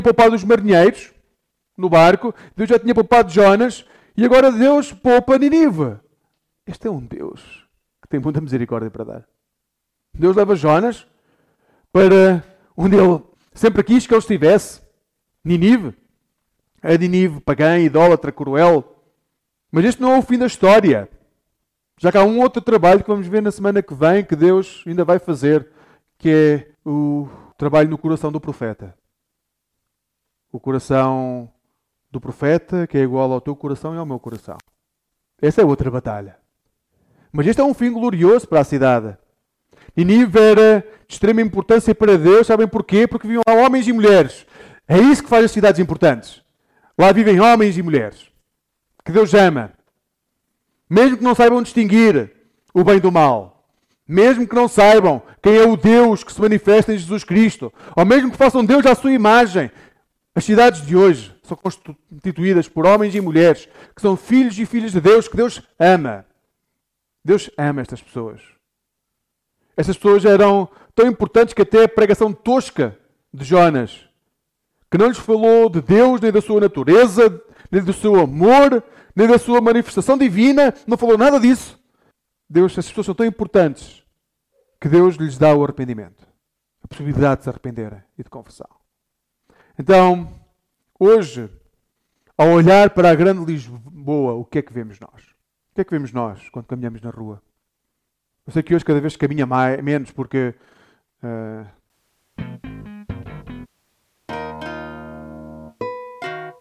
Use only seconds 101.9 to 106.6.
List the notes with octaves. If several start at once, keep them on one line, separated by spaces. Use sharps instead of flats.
B2 F3 A3
G#1 C4
G#3
F#2 A#2 C4
G1 D#2 A#2 D3
F1 B3
D#2 D#4 A#4
D#4 F4
B4
D#3 F#4 F5